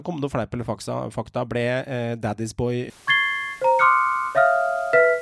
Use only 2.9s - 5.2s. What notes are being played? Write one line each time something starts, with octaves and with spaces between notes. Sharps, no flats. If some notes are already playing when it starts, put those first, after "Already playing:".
C#6 G#6 A6 C7 G7
C5 A#5
C6 D6 D#6 F6 F#6 C#7
C#5 E5 F5 D#6 F6
B4 E5 F6 B6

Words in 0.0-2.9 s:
Kom det fleip eller fakta? fakta? Ble eh, Daddy's Boy